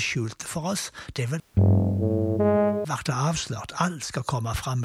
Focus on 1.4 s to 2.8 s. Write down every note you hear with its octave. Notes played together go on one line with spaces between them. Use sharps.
F1 G2
A2
G#3